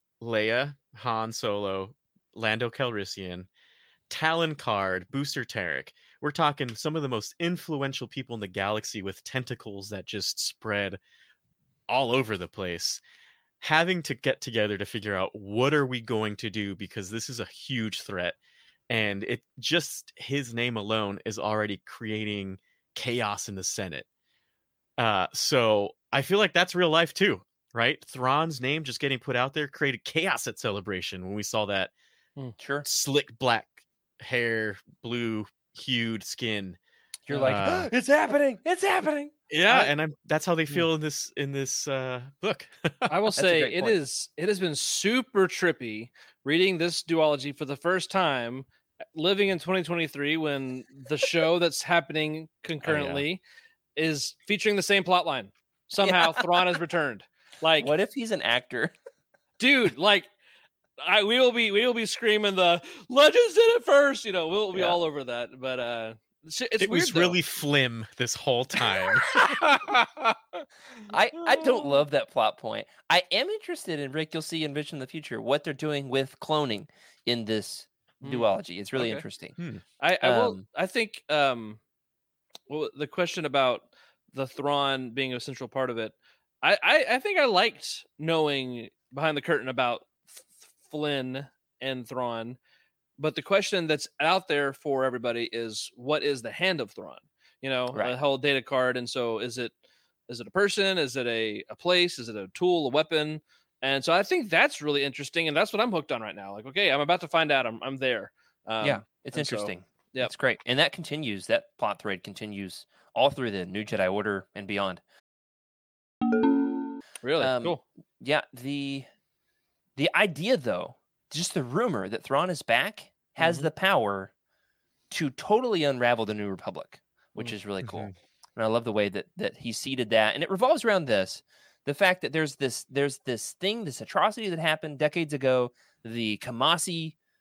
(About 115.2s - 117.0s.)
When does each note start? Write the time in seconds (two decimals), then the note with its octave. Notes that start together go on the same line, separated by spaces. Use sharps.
116.21 A#3
116.32 A4
116.43 C#4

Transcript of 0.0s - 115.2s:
Leia, Han Solo, Lando Calrissian, Talon Karrde, Booster Terrik. We're talking some of the most influential people in the galaxy with tentacles that just spread all over the place. Having to get together to figure out what are we going to do because this is a huge threat and it just his name alone is already creating chaos in the Senate. Uh, so I feel like that's real life too, right? Thrawn's name just getting put out there created chaos at Celebration when we saw that Sure. slick black hair, blue hued skin. You're like, Uh, it's happening. It's happening. Yeah, I- and I'm that's how they feel in this in this uh book. I will say great it point. is it has been super trippy reading this duology for the first time living in 2023 when the show that's happening concurrently is featuring the same plot line. Somehow Thrawn has returned. Like What if he's an actor? dude, like I we will be we will be screaming the legends did it first, you know, we'll be Yeah. all over that. But uh it's, it's it weird was though. really flim this whole time. I, I don't love that plot point. I am interested in Rick. You'll see in Vision of the Future what they're doing with cloning in this Hmm. duology. It's really Okay. interesting. I, I will. Um, I think. Um, well, the question about the Thrawn being a central part of it, I, I, I think I liked knowing behind the curtain about F- Flynn and Thrawn, but the question that's out there for everybody is, what is the hand of Thrawn? You know, Right. the whole data card, and so is it is it a person? Is it a a place? Is it a tool? A weapon? And so I think that's really interesting, and that's what I'm hooked on right now. Like, okay, I'm about to find out. I'm I'm there. Um, yeah, it's and so- interesting. yep. It's great. And that continues, that plot thread continues all through the New Jedi Order and beyond.